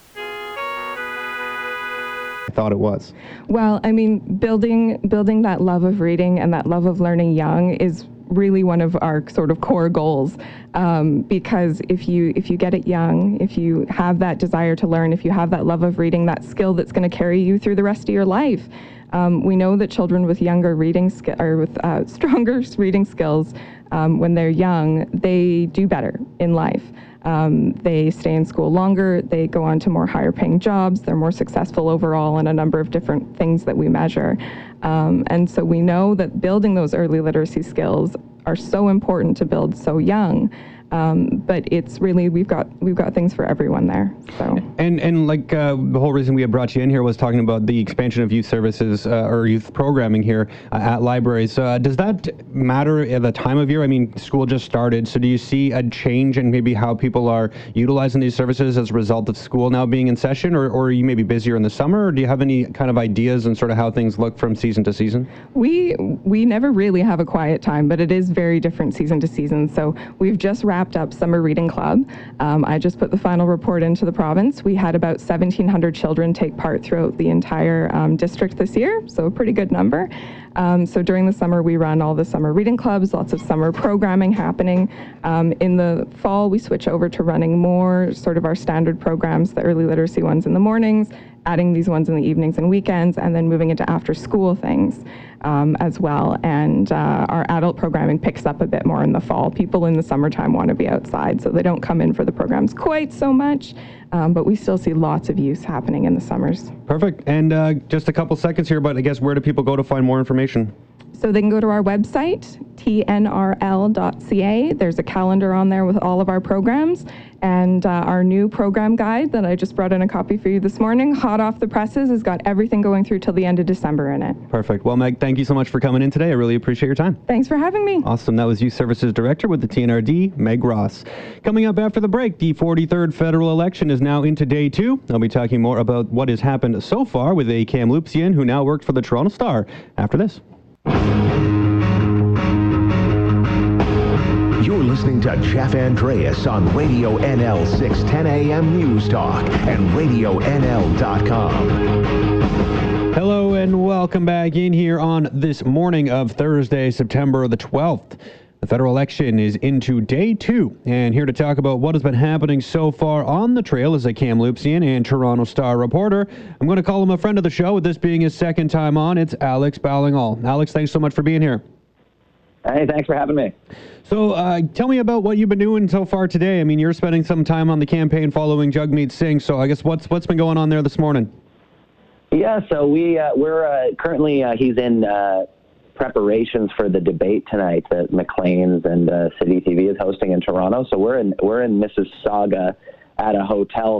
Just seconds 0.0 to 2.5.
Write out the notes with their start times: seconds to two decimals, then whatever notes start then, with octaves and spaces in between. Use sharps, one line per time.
0.16 B2 F4 G#4
0.36 B2
0.56 B2 A#4 C#5
0.76 B2
0.96 B2 G#4 B4
1.17 B2
1.37 B2
1.57 B2
1.77 B2
1.96 B2
2.17 B2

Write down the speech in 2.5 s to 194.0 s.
thought it was. Well, I mean, building building that love of reading and that love of learning young is really one of our sort of core goals um, because if you if you get it young if you have that desire to learn if you have that love of reading that skill that's going to carry you through the rest of your life um, we know that children with younger reading sk- or with uh, stronger reading skills um, when they're young they do better in life um, they stay in school longer they go on to more higher paying jobs they're more successful overall in a number of different things that we measure um, and so we know that building those early literacy skills are so important to build so young. Um, but it's really we've got we've got things for everyone there. So and and like uh, the whole reason we had brought you in here was talking about the expansion of youth services uh, or youth programming here uh, at libraries. Uh, does that matter at the time of year? I mean, school just started, so do you see a change in maybe how people are utilizing these services as a result of school now being in session, or, or are you maybe busier in the summer, or do you have any kind of ideas and sort of how things look from season to season? We we never really have a quiet time, but it is very different season to season. So we've just wrapped up Summer Reading Club. Um, I just put the final report into the province. We had about 1,700 children take part throughout the entire um, district this year, so a pretty good number. Um, so during the summer, we run all the summer reading clubs, lots of summer programming happening. Um, in the fall, we switch over to running more sort of our standard programs, the early literacy ones in the mornings, adding these ones in the evenings and weekends, and then moving into after school things um, as well. And uh, our adult programming picks up a bit more in the fall. People in the summertime want to be outside, so they don't come in for the programs quite so much, um, but we still see lots of use happening in the summers. Perfect. And uh, just a couple seconds here, but I guess where do people go to find more information? So they can go to our website, tnrl.ca. There's a calendar on there with all of our programs and uh, our new program guide that I just brought in a copy for you this morning, hot off the presses, has got everything going through till the end of December in it. Perfect. Well, Meg, thank you so much for coming in today. I really appreciate your time. Thanks for having me. Awesome. That was Youth Services Director with the TNRD, Meg Ross. Coming up after the break, the 43rd federal election is now into day two. I'll be talking more about what has happened so far with a Kamloopsian who now works for the Toronto Star after this. You're listening to Jeff Andreas on Radio NL 610 AM News Talk and RadioNL.com. Hello and welcome back in here on this morning of Thursday, September the 12th. The federal election is into day two, and here to talk about what has been happening so far on the trail is a Kamloopsian and Toronto Star reporter. I'm going to call him a friend of the show, with this being his second time on. It's Alex Ballingall. Alex, thanks so much for being here. Hey, thanks for having me. So, uh, tell me about what you've been doing so far today. I mean, you're spending some time on the campaign following Jagmeet Singh. So, I guess what's what's been going on there this morning? Yeah, so we uh, we're uh, currently uh, he's in uh, preparations for the debate tonight that Maclean's and uh, City TV is hosting in Toronto. So we're in we're in Mississauga at a hotel